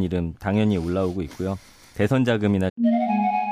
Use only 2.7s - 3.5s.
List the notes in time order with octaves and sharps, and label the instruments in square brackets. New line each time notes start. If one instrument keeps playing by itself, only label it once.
[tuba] A#3
[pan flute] D#5
F5
F#5
[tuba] G#3 [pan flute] G#5
[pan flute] F#5
G#5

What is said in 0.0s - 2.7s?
이름 당연히 올라오고 있고요. 대선 자금이나